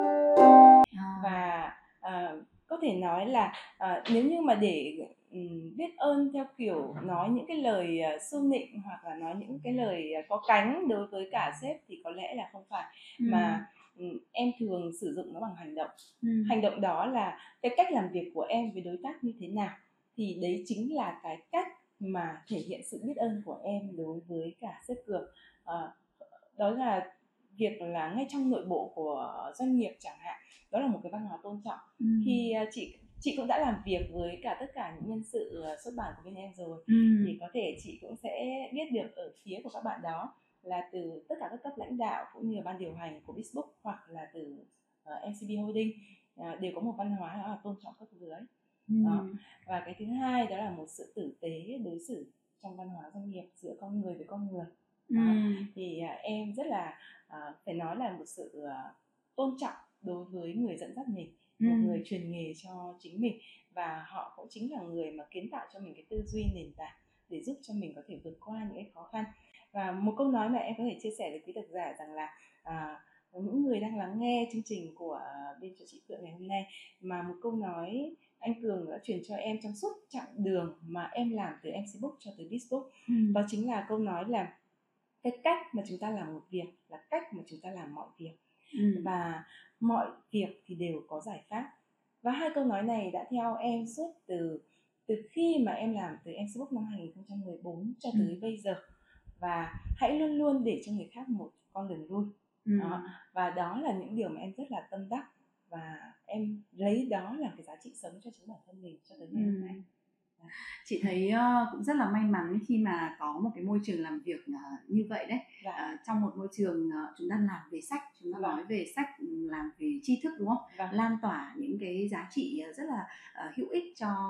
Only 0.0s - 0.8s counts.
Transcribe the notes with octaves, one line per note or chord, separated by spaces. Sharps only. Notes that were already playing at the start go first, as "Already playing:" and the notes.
Already playing: D4 G4
C4 D#4 G4 C5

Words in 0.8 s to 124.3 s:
À, và à, có thể nói là à, nếu như mà để biết ơn theo kiểu nói những cái lời à, su nịnh hoặc là nói những cái lời à, có cánh đối với cả sếp thì có lẽ là không phải. Ừ, mà ừm, em thường sử dụng nó bằng hành động. Ừ, hành động đó là cái cách làm việc của em với đối tác như thế nào thì đấy chính là cái cách mà thể hiện sự biết ơn của em đối với cả sếp cường. Ờ, đó là việc là ngay trong nội bộ của doanh nghiệp chẳng hạn đó là một cái văn hóa tôn trọng. Ừ, khi à, chị chị cũng đã làm việc với cả tất cả những nhân sự à, xuất bản của bên em rồi. Ừ, thì có thể chị cũng sẽ biết được ở phía của các bạn đó là từ tất cả các cấp lãnh đạo cũng như là ban điều hành của Facebook hoặc là từ uh, MCB Holding à, đều có một văn hóa đó là tôn trọng cấp dưới ừ, đó. và cái thứ hai đó là một sự tử tế đối xử trong văn hóa doanh nghiệp giữa con người với con người. Ừ, thì à, em rất là à, phải nói là một sự à, tôn trọng đối với người dẫn dắt mình một người truyền nghề cho chính mình và họ cũng chính là người mà kiến tạo cho mình cái tư duy nền tảng để giúp cho mình có thể vượt qua những cái khó khăn. Và một câu nói mà em có thể chia sẻ với quý độc giả rằng là à, những người đang lắng nghe chương trình của bên cho chị Phượng ngày hôm nay mà một câu nói anh Cường đã truyền cho em trong suốt chặng đường mà em làm từ MC Book cho tới Bizbook ừ, đó chính là câu nói là cái cách mà chúng ta làm một việc là cách mà chúng ta làm mọi việc ừ, và mọi việc thì đều có giải pháp. Và hai câu nói này đã theo em suốt từ từ khi mà em làm từ em Facebook năm 2014 cho tới Ừ. bây giờ. Và hãy luôn luôn để cho người khác một con đường lui. Ừ. đó. và đó là những điều mà em rất là tâm đắc. Và em lấy đó làm cái giá trị sống cho chính bản thân mình cho tới ngày hôm nay. Chị thấy ờ, cũng rất là may mắn khi mà có một cái môi trường làm việc ờ, như vậy đấy. Dạ. Ờ, trong một môi trường ờ, chúng ta làm về sách chúng ta Vâng. nói về sách ừ, làm về tri thức đúng không? Vâng. Lan tỏa những cái giá trị ờ, rất là ờ, hữu ích cho